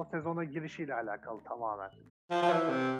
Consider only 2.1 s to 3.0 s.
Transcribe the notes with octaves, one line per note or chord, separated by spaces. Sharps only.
F3
F3
E3
C3